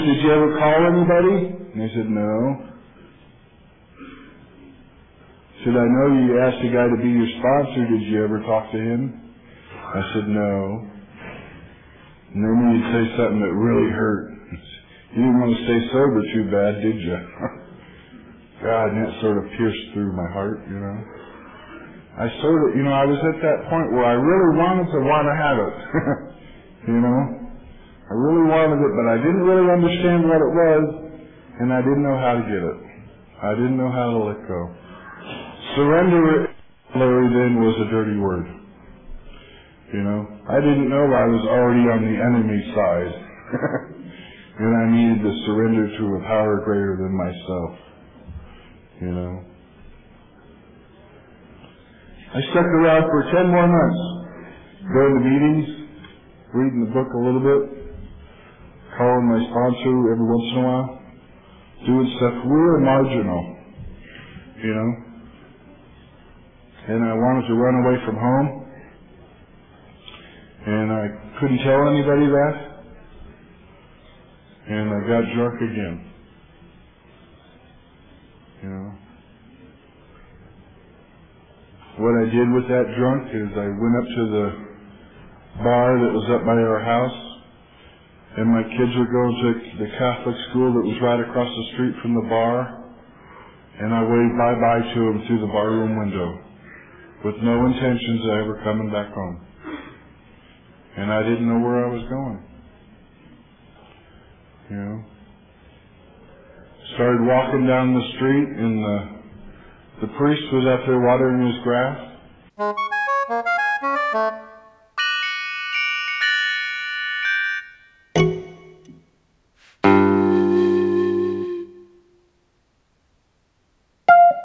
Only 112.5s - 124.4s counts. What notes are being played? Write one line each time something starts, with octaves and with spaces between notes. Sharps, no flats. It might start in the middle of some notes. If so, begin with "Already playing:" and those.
G#3
C#6
G#5
C#5
A#3
F5
G#5
C#4
D5
A3
D6 F#6 A#6 D#7 F#7
C#7
C#7 D7 F7
C#7
F#6 A6 A#6 D7 F#7
G6 D7
E2 F#4 C#6
G2 F4
F5